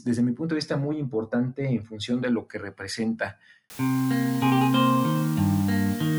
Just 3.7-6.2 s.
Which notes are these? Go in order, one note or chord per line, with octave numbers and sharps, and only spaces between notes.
C3
A#3
C3 G#4
G4
G#4
A#3 C5
D#3
G2
A#3
D#3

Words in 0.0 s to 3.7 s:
desde mi punto de vista, muy importante en función de lo que representa.